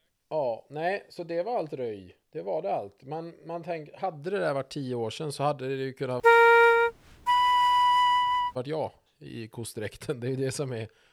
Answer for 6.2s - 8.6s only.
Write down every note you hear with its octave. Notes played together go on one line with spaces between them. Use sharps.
A#4
B5